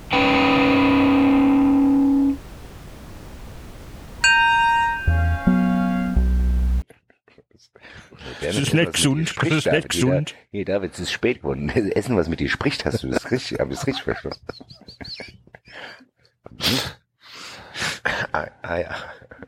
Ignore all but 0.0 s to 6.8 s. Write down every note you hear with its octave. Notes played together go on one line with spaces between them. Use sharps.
C#4 D#4 B4 G5
A#5 G6 D#7 F7
E2 C#4 F5
F#3 B3
B1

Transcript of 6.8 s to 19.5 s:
Das ist nicht gesund, das ist nicht gesund. Hey David, es ist spät geworden. Essen, was mit dir spricht, hast du das richtig, hab ich richtig verstanden. ah, ah ja.